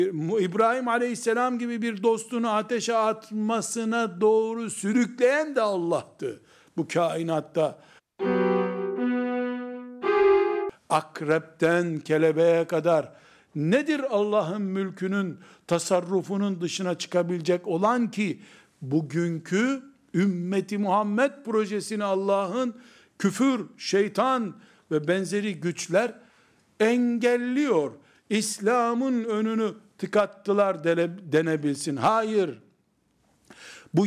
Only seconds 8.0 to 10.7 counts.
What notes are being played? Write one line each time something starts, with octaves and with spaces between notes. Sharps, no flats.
F#3 B3 G4
B3
F4 G4 G#4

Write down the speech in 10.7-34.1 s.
akrepten kelebeğe kadar nedir Allah'ın mülkünün tasarrufunun dışına çıkabilecek olan ki bugünkü ümmeti Muhammed projesini Allah'ın küfür, şeytan ve benzeri güçler engelliyor. İslam'ın önünü tıkattılar denebilsin. Hayır. Bu